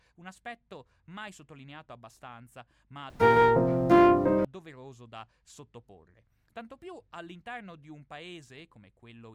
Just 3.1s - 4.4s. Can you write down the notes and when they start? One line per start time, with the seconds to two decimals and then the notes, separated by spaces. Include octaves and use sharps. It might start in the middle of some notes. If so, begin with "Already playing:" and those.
3.21 A#2 A#3 G4 A#4
3.55 C3 F3 C4
3.90 G2 G3 C4 F4
4.25 G3 D#4 C5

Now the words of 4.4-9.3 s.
doveroso da sottoporre. Tanto più all'interno di un paese come quello